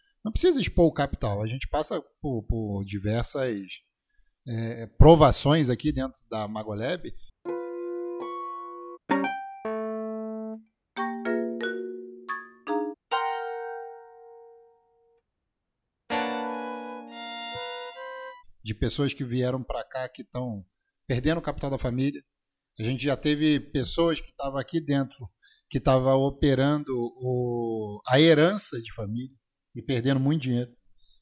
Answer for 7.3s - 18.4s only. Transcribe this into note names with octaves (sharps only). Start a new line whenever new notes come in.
F4 B4
B5 C#6
G3 C#4 A#5
G5
A3
A#3 G4 G5 C#6 A#6
A#3 F4 G#4 B4 E5 A#6
F#4 A#4
C#6 D#6 G#6 A6
D4 D#4 G#4 F5 A#5
A#4 F#5 G5 C6
A#3 D4 B4 C#5 F#5 A5
G#5
F5 A#5
B4
C5 B5